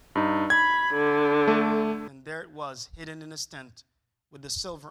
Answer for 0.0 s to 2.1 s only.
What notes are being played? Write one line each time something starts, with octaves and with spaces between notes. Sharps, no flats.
G2 D#4
B5 G#6
D3
A3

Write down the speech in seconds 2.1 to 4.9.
and there it was, hidden in his tent, with the silver